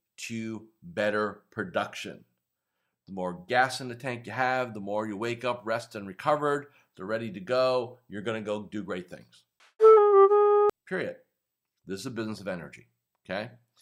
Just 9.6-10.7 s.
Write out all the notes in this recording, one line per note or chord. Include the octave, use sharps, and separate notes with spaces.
A4
G#4
G4
G#4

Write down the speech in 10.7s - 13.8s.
Period. This is a business of energy. Okay?